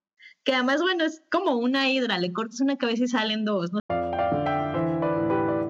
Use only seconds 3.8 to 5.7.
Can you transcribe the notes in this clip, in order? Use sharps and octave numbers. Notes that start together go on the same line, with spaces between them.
F2 D5 F5
G5
D5 F5
D3
E5 G5
E3 C5 E5
B4 D5
A2
G4 B4
D5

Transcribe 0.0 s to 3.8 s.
Que además, bueno, es como una hidra, le cortas una cabeza y salen dos, ¿no?